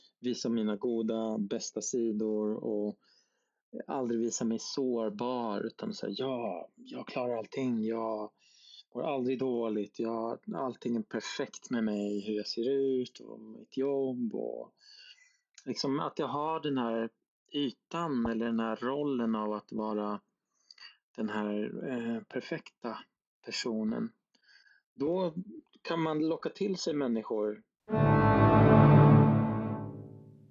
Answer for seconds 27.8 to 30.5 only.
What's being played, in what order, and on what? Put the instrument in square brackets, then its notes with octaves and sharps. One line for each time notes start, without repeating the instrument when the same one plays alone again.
[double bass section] A1 G#2 D3 A3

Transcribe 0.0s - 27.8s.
visar mina goda, bästa sidor och aldrig visar mig sårbar utan säga ja, jag klarar allting, jag mår aldrig dåligt, jag, allting är perfekt med mig, hur jag ser ut och mitt jobb och liksom att jag har den här ytan eller den här rollen av att vara den här eh, perfekta personen. Då kan man locka till sig människor